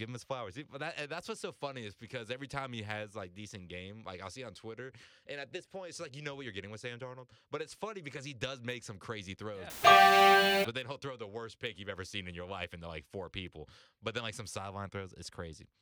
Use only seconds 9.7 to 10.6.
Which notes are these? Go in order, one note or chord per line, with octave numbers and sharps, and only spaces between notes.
G3 G4 F5 D6